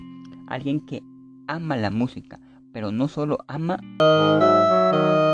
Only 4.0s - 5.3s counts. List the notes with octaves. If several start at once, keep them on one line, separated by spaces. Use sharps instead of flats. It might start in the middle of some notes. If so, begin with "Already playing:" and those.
Already playing: D#3 D#5
G#2
F#3 E5
F#3
D#3 D#5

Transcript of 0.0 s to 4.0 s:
Alguien que ama la música, pero no solo ama